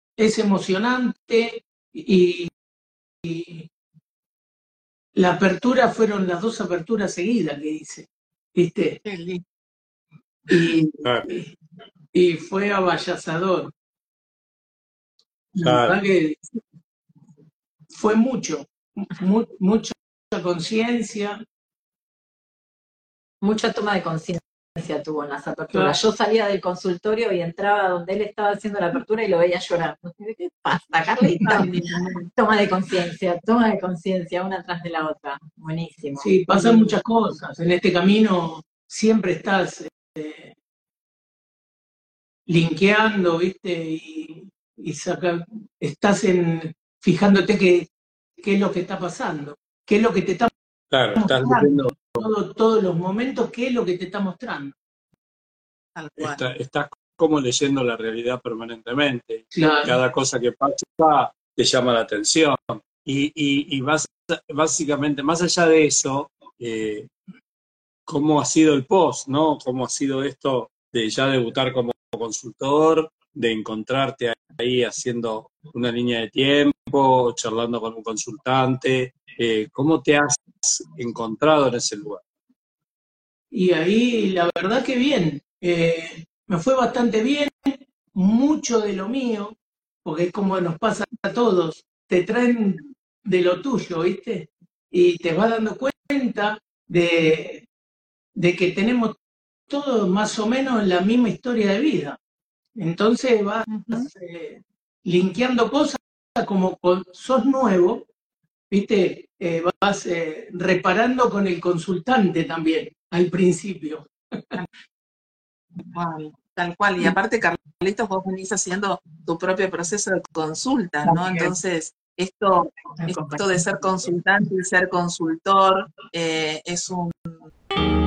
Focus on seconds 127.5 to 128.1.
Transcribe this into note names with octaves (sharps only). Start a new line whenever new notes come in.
G4
D#2 D#3 F#3 G#4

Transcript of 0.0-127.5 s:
es emocionante y, y la apertura fueron las dos aperturas seguidas que hice, ¿viste? Y, fue avallazador. La verdad que fue mucho, mu- mucha conciencia. Mucha toma de conciencia tuvo en las aperturas. Yo salía del consultorio y entraba donde él estaba haciendo la apertura y lo veía llorando. ¿Qué pasa, Carlita? Toma de conciencia, toma de conciencia, una tras de la otra. Buenísimo. Sí, pasan muchas cosas. En este camino siempre estás eh, linkeando, ¿viste? Y, y saca- estás en, fijándote qué, qué es lo que está pasando, qué es lo que te está Claro, estás leyendo, todo- todos los momentos, qué es lo que te está mostrando. Tal cual. está- estás como leyendo la realidad permanentemente. Claro. Cada cosa que pasa te llama la atención. Y, y, y básicamente, más allá de eso, eh, ¿cómo ha sido el post, no? ¿Cómo ha sido esto de ya debutar como consultor, de encontrarte ahí haciendo una línea de tiempo, charlando con un consultante? Eh, ¿Cómo te has encontrado en ese lugar? Y ahí la verdad que bien, eh, me fue bastante bien, mucho de lo mío, porque es como nos pasa a todos, te traen de lo tuyo, ¿viste? Y te vas dando cuenta de, de que tenemos todos más o menos la misma historia de vida. Entonces vas eh, linkeando cosas como con- sos nuevo, ¿viste? Eh, vas eh, reparando con el consultante también al principio. tal cual. Y aparte, Carlitos, vos venís haciendo tu propio proceso de consulta, ¿no? También. Entonces, esto, esto de ser consultante y ser consultor eh, es un,